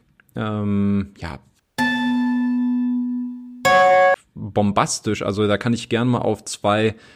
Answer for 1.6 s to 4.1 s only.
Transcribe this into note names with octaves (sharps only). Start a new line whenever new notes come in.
B3 A5
C#5 F#5